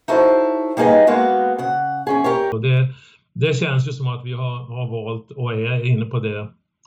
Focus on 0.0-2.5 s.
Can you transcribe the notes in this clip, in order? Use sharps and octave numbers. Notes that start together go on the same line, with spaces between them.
D#4 E4 F#4 A4 C5 C#5
G3 A#3 D#4 G#4 B4 D#5
G#3 A#3 B3 F#4
C#3 F#5
E2 C#4 G#4
G4 A#4 C#5